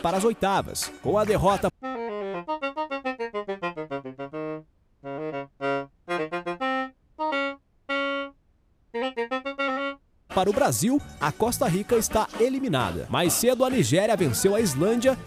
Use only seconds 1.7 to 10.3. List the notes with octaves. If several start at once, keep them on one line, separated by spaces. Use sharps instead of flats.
C4
A#3
G#3
G3
F3
D#4
C#4
D#4
C#4
C4
A#3
G#3
G3
F3
D#3
C#3
C3
C#3
D#3
C#3
D#3
C#3
C#3
F3
D#3
F3
F3
C4
D#4
C#4
C#4
A#3
C4
A#3
C4
C#4
C#4
C4
C#4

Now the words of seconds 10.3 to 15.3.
para o Brasil, a Costa Rica está eliminada. Mais cedo, a Nigéria venceu a Islândia